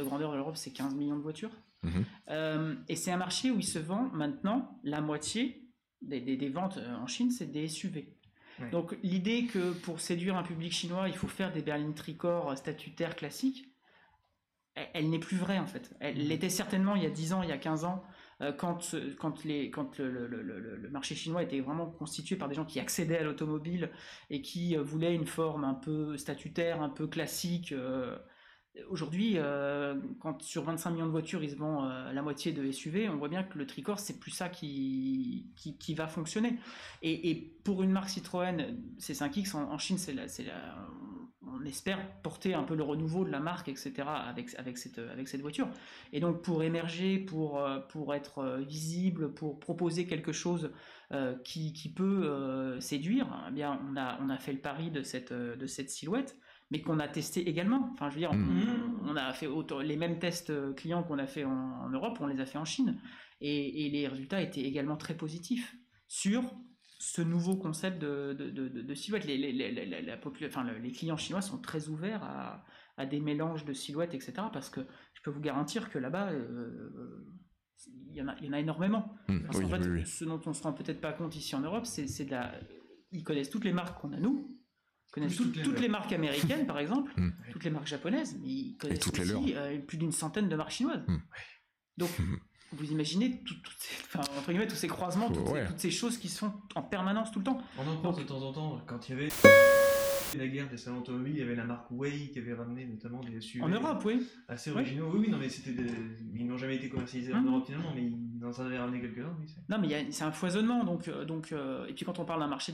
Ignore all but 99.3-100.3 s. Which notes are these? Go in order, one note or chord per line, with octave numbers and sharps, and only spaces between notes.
C#5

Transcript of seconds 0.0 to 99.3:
grandeur de l'Europe c'est 15 millions de voitures. Mhm. Euh, et c'est un marché où il se vend maintenant la moitié des, ventes euh, en Chine, c'est des SUV. Donc l'idée que pour séduire un public chinois, il faut faire des berlines tricorps statutaires classiques, elle, n'est plus vraie en fait. Elle mm. l'était certainement il y a 10 ans, il y a 15 ans, euh, quand, quand, les, quand le, le, marché chinois était vraiment constitué par des gens qui accédaient à l'automobile et qui euh, voulaient une forme un peu statutaire, un peu classique. Aujourd'hui, euh, quand sur 25 millions de voitures, ils se vendent euh, la moitié de SUV, on voit bien que le Tricor, c'est plus ça qui, qui, va fonctionner. Et, pour une marque Citroën, C5X en, Chine, on espère porter un peu le renouveau de la marque, etc., avec, avec, cette, avec cette voiture. Et donc, pour émerger, pour, euh, pour être visible, pour proposer quelque chose qui, qui, peut séduire, eh bien, on a, on a fait le pari de cette, de cette silhouette mais qu'on a testé également. Enfin, je veux dire, hmm. on, a fait les mêmes tests euh, clients qu'on a fait en, Europe, on les a fait en Chine, et, les résultats étaient également très positifs sur ce nouveau concept de, de, silhouette. Les, les, la enfin, les clients chinois sont très ouverts à, à, des mélanges de silhouettes, etc. Parce que je peux vous garantir que là-bas, euh, il, y en a, il y en a énormément. Hmm. en fait, ce dont on ne se rend peut-être pas compte ici en Europe, c'est de la... Ils connaissent toutes les marques qu'on a nous, connaissent toutes, les... marques américaines, par exemple, hmm. toutes les marques japonaises, mais ils connaissent aussi euh, plus d'une centaine de marques chinoises. Hmm. Donc, hmm. vous imaginez tout, ces, entre guillemets, tous ces croisements, toutes, ces, choses qui sont en permanence tout le temps. On en pense de temps en temps, quand il y avait